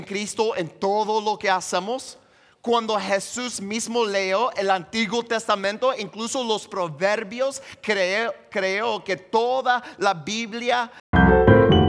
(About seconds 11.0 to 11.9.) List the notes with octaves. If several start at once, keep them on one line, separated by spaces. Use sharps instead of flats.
C2 F2 G6
F#4 A4 C5
A2 C4 F4 A#4 B5 G6
F1 D#2 F#4 G4 F#7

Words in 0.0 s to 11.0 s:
Cristo en todo lo que hacemos. Cuando Jesús mismo leyó el Antiguo Testamento, incluso los proverbios, creo, que toda la Biblia